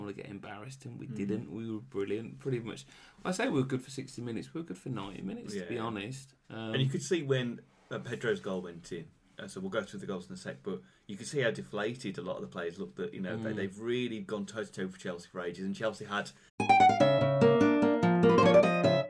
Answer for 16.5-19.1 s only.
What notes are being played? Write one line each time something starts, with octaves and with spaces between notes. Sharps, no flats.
G#5
G5
F#5
F5
C#3 E5
C#3
A#3
D4
A#3
F3
A#3
B4
C5
F3 C#5
D5
F3 D#5
C#3 E5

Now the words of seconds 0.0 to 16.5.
want to get embarrassed, and we Mm. didn't. We were brilliant, pretty much. I say we were good for sixty minutes. We were good for ninety minutes, to be honest. Um, and you could see when uh, Pedro's goal went in. Uh, so we'll go through the goals in a sec, but you could see how deflated a lot of the players looked. That you know they, Mm. they've really gone toe to toe for Chelsea for ages, and Chelsea had